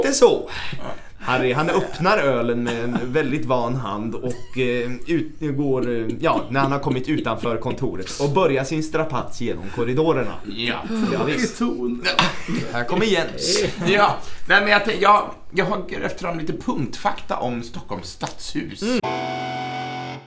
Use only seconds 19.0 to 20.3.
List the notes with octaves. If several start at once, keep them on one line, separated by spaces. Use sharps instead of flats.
C3 A3 B3 E4 G4 F#5 A5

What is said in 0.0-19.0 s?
Inte så. Harry han öppnar ölen med en väldigt van hand och eh, ut, går, eh, ja, när han har kommit utanför kontoret och börjar sin strapats genom korridorerna. Ja. Ja, visst. Här kommer Jens. ja. Nej, men jag, jag, jag har grävt fram lite punktfakta om Stockholms stadshus.